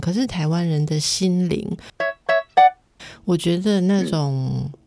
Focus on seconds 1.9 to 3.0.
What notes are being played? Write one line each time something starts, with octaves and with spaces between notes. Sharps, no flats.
C#5 E5
C#5 E5
D5 F#5